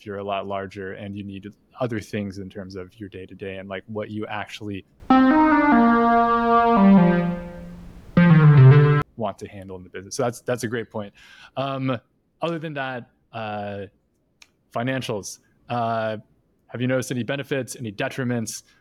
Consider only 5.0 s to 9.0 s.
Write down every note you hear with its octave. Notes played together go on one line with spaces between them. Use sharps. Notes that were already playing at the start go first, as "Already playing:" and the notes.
C4
D#4
D4
A#3
G3
F3
F3
D#3
D3
C3
D3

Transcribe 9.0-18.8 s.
want to handle in the business. So that's that's a great point. Um, other than that, uh, financials. Uh, have you noticed any benefits, any detriments,